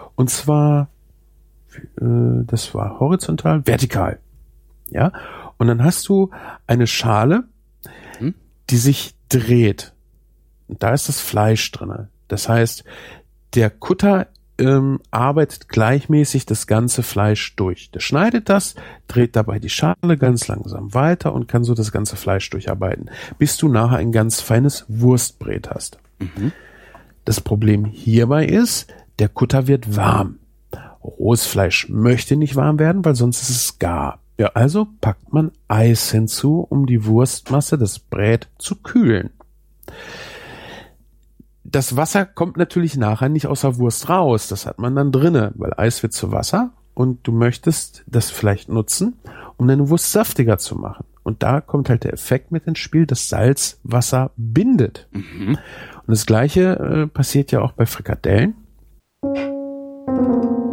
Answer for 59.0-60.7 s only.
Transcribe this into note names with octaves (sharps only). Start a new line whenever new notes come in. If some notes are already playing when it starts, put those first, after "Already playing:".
C#4
C4
B3
A#3
B3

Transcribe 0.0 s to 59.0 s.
und zwar, äh, das war horizontal, vertikal. Ja, und dann hast du eine Schale, Hm? die sich dreht. Und da ist das Fleisch drinne. Das heißt, der Kutter ähm, arbeitet gleichmäßig das ganze Fleisch durch. Der schneidet das, dreht dabei die Schale ganz langsam weiter und kann so das ganze Fleisch durcharbeiten, bis du nachher ein ganz feines Wurstbrät hast. Das Problem hierbei ist, der Kutter wird warm. Rohes Fleisch möchte nicht warm werden, weil sonst ist es gar. Ja, also packt man Eis hinzu, um die Wurstmasse, das Brät zu kühlen. Das Wasser kommt natürlich nachher nicht aus der Wurst raus. Das hat man dann drinne, weil Eis wird zu Wasser und du möchtest das vielleicht nutzen, um deine Wurst saftiger zu machen. Und da kommt halt der Effekt mit ins Spiel, dass Salz Wasser bindet. Und das gleiche äh, passiert ja auch bei Frikadellen.